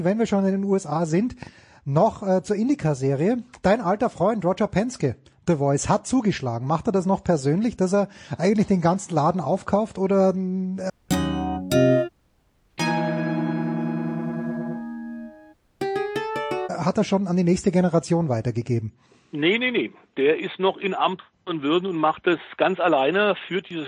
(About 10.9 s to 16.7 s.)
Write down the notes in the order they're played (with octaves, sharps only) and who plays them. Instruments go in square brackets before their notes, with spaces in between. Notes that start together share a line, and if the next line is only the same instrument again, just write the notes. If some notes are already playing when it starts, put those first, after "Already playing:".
[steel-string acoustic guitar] D#2 D#4 F#5 [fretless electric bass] F#3 C#4
[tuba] C3 [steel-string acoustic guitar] F4 [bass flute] D#5
[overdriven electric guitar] E3 F3 [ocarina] A#3 [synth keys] D#4 G#5
[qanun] G4
G#4
A4
D5
F#4